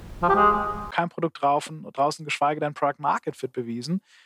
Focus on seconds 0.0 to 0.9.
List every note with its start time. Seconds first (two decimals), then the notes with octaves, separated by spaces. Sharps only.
0.23 F3
0.29 G4
0.35 G#3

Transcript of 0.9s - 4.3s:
kein Produkt draußen, draußen geschweige denn Product Market Fit bewiesen.